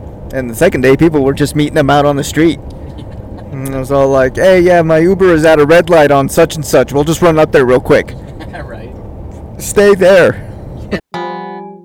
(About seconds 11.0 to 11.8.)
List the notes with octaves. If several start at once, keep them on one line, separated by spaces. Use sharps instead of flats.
F3 G3 B3 G#5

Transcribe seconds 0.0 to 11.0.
And the second day, people were just meeting them out on the street. And it was all like, hey, yeah, my Uber is at a red light on such and such. We'll just run up there real quick. right. Stay there.